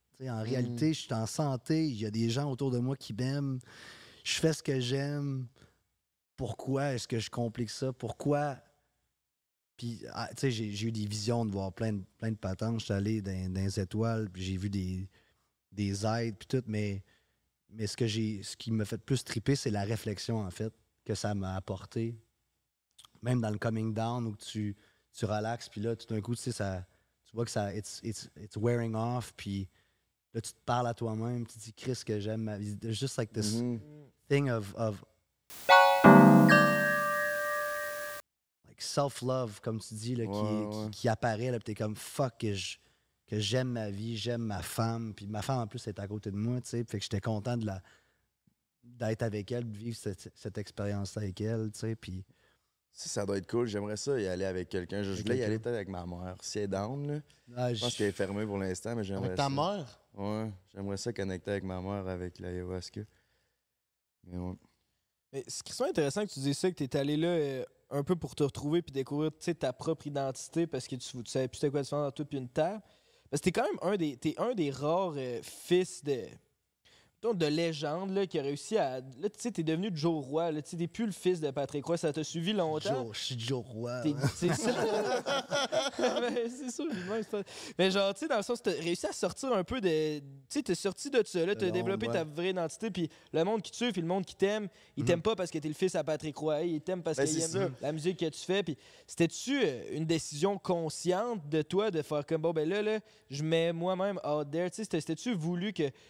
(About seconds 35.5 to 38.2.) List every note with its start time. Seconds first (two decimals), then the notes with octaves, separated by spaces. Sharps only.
35.69 C#5 F#5 G#5 A#5 C#6 F#6
36.04 D3 F#3 G3 A3 B3 D#4
36.49 D5 D6 G6 G#6 A#6